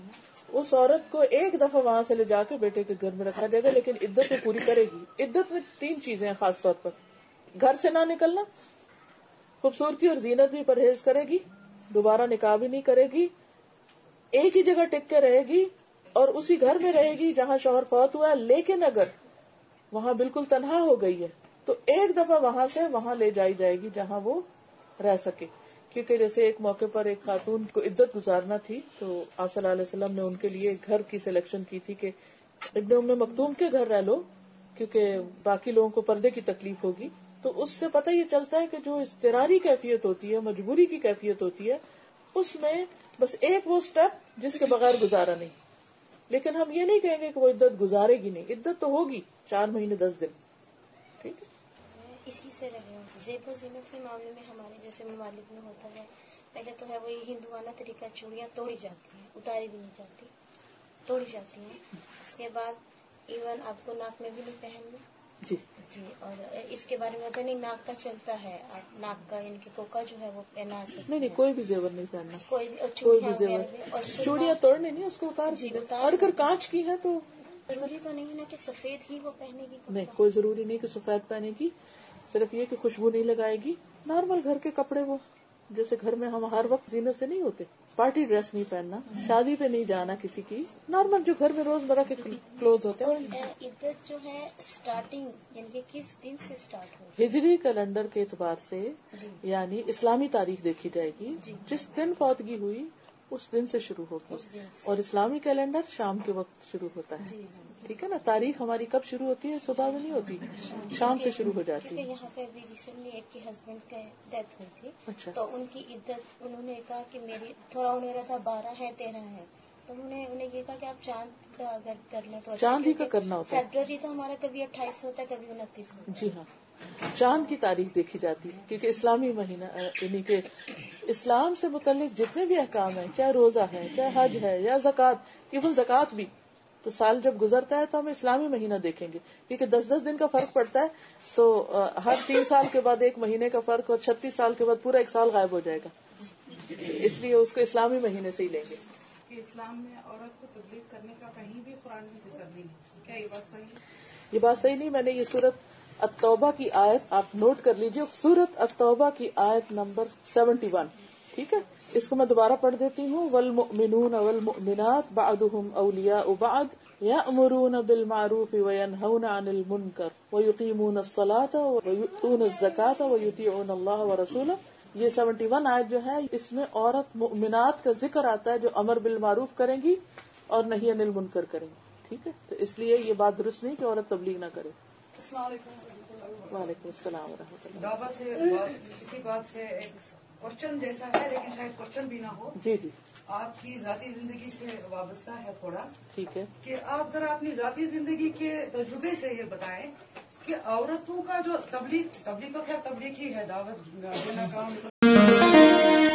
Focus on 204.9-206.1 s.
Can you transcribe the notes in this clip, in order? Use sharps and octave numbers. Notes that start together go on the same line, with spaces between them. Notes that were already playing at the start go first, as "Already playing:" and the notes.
A#3
G#3
A#3
F4
D#4